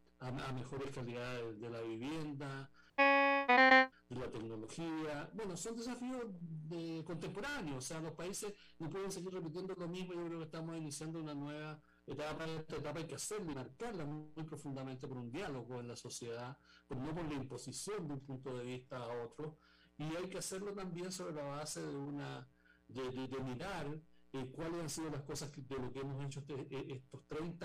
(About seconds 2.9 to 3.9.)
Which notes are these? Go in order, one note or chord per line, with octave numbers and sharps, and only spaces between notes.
C#4
B3
C4
C4